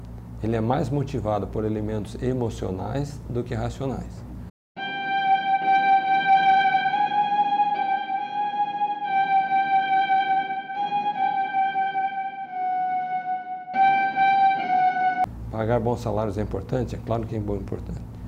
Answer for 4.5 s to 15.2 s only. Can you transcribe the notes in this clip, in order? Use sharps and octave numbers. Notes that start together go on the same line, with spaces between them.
G5
G5
G5
G#5
G5
G#5
G5
G5
G#5
G5
F#5
G5
G5
F#5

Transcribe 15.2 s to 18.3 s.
Pagar bons salários é importante? É claro que é importante.